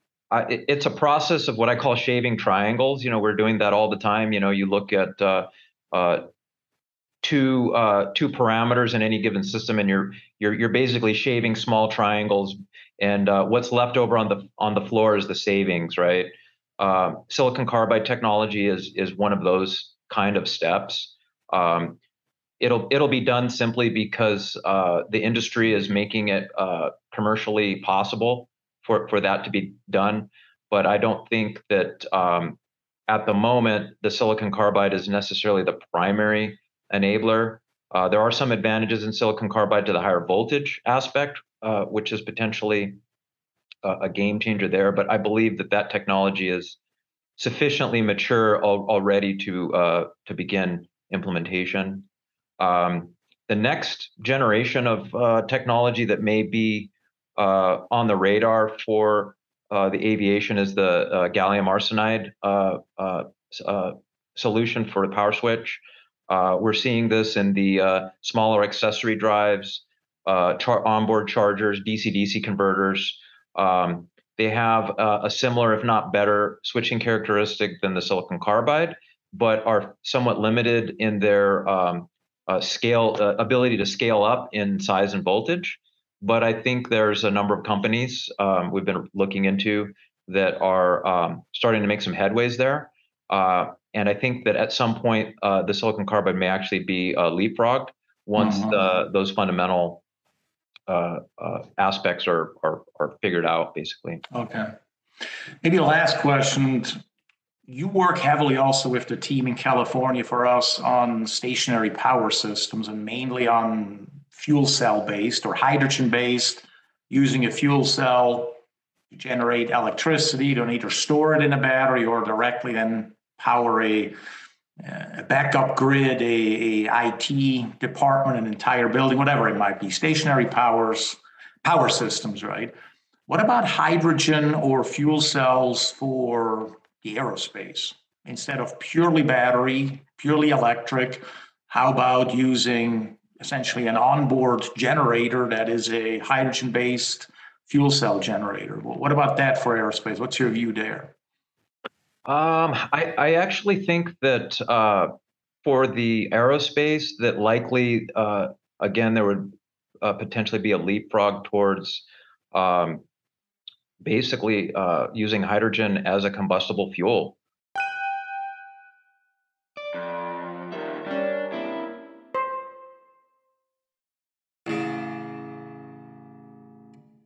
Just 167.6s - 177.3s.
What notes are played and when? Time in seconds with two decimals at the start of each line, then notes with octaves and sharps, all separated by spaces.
167.76 G5 F#6 D#7
169.77 D5
169.94 F2
170.72 D#3 G3 A#4 E5
171.06 G3 C#4 D4
171.52 A#3 C4 D4 E4
172.35 C5
174.67 A1 C#3